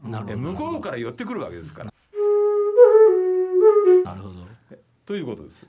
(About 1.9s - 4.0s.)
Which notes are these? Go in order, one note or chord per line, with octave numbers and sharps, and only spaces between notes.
G#4
B4
G#4
A4
F#4
A4
G#4
F#4